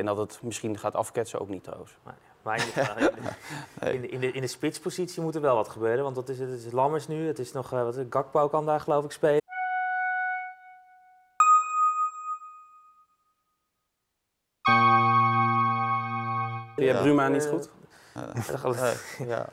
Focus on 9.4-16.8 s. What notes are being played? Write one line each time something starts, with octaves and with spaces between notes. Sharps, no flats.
F#5
D#6
A#2 G5 C#6 D#6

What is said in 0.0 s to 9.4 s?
En dat het misschien gaat afketsen ook niet trouwens. Maar in de, in de, in de, in de spitspositie moet er wel wat gebeuren. Want dat is, het is Lammers nu. Het is nog, eh, wat? Gakpo kan daar geloof ik spelen.